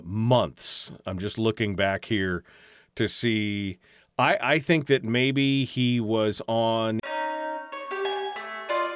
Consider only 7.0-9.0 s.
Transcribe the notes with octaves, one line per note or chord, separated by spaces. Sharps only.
C#4 D#4
C#5
G4
G#5
A3
F4 D5 D#5